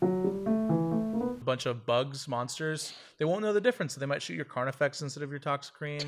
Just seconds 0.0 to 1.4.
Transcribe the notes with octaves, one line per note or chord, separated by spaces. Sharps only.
F#3
G3
A3
E3
A3
A#3
B3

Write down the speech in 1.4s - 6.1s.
bunch of bugs, monsters, they won't know the difference. So they might shoot your Carnifex instead of your Toxicrene.